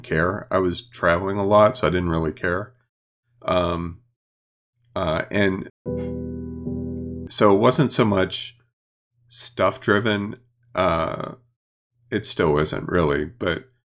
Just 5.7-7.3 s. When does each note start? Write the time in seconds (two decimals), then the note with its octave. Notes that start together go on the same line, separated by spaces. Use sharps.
5.86 E2 B2 G3 B4
6.65 E2 B2 G3